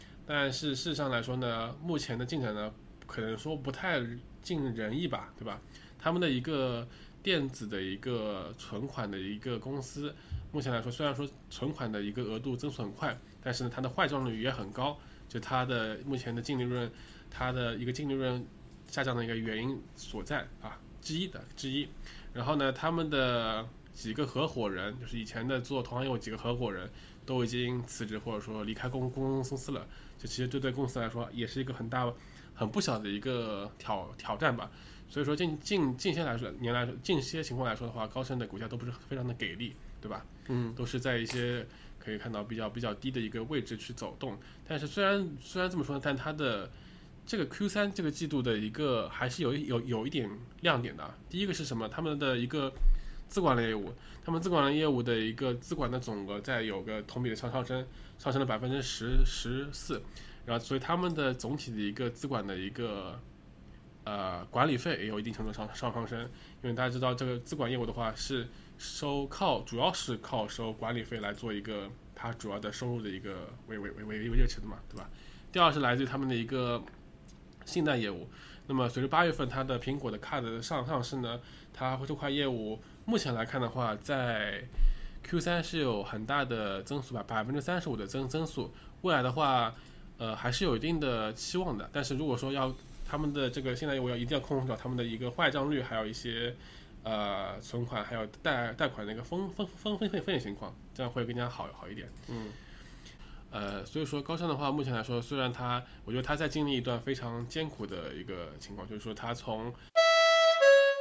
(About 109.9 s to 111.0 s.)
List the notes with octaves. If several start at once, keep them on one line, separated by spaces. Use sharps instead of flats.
E5
C#5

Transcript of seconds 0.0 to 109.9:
但是事实上来说呢，目前的进展呢，可能说不太尽人意吧，对吧？他们的一个电子的一个存款的一个公司，目前来说，虽然说存款的一个额度增速很快，但是呢，它的坏账率也很高，就它的目前的净利润，它的一个净利润下降的一个原因所在啊之一的之一。然后呢，他们的几个合伙人，就是以前的做同行业务几个合伙人，都已经辞职或者说离开公公公司了。这其实这对公司来说，也是一个很大、很不小的一个挑挑战吧。所以说近近近些来说年来说，近些情况来说的话，高盛的股价都不是非常的给力，对吧？嗯，都是在一些可以看到比较比较低的一个位置去走动。但是虽然虽然这么说，但它的 这个 Q 三这个季度的一个还是有有有一点 亮点的啊。第一个是什么？他们的一个资管类业务，他们资管类业务的一个资管的总额在有个同比的上上升，上升了百分之十十四，然后所以他们的总体的一个资管的一个呃管理费也有一定程度上上上升，因为大家知道这个资管业务的话是收靠主要是靠收管理费来做一个它主要的收入的一个为为为为为热情的嘛，对吧？第二是来自于他们的一个信贷业务。那么随着八月份它的苹果的 Card 的上上市呢，它这块业务目前来看的话，在 Q 三是有很大的增速吧，百分之三十五的增增速。未来的话，呃，还是有一定的期望的。但是如果说要他们的这个信贷业务要一定要控制好他们的一个坏账率，还有一些呃存款还有贷贷款的一个风风风风风风险情况，这样会更加好好一点。嗯，呃，所以说高盛的话，目前来说，虽然它，我觉得它在经历一段非常艰苦的一个情况，就是说它从